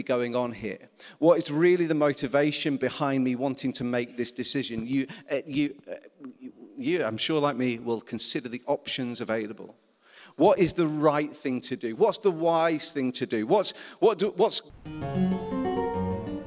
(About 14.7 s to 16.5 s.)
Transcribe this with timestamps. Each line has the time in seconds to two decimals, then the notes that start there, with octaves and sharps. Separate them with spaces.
14.85 D#3
15.01 C#3
15.15 F#3
15.31 A4
15.51 C4
15.65 F#4
15.76 A#4
15.94 F#2
16.10 A2
16.26 D4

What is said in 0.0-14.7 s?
going on here? What is really the motivation behind me wanting to make this decision? You, uh, you, uh, you, I'm sure, like me, will consider the options available. What is the right thing to do? What's the wise thing to do? What's, what do, what's,